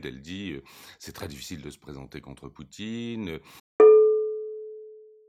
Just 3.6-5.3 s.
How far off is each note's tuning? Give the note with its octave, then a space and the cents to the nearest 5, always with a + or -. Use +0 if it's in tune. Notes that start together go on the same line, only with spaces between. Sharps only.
A4 -35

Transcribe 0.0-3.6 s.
Elle dit euh, c'est très difficile de se présenter contre Poutine.